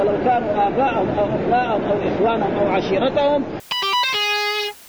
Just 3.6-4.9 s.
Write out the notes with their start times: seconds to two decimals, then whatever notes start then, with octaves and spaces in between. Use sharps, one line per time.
3.72 B5
3.83 G4
3.93 B5
4.04 C5
4.14 G#4